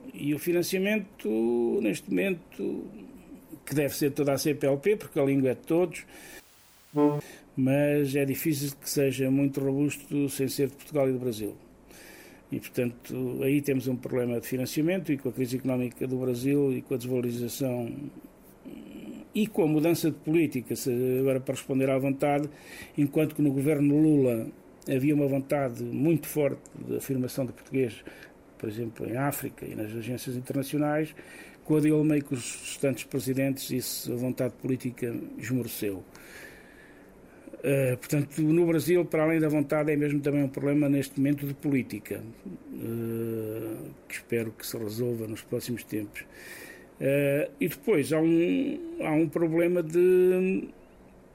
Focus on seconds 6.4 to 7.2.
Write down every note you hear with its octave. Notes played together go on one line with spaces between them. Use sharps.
D3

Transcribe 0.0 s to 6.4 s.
E o financiamento, neste momento, que deve ser toda a CPLP, porque a língua é de todos,